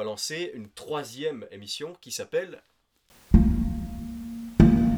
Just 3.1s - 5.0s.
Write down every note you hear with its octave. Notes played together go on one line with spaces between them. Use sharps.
A#3
A#3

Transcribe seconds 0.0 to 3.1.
lancer une troisième émission qui s'appelle